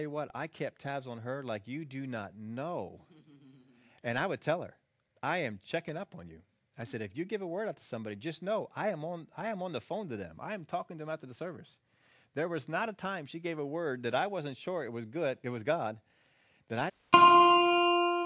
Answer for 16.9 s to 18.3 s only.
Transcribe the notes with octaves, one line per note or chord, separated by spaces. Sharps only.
F4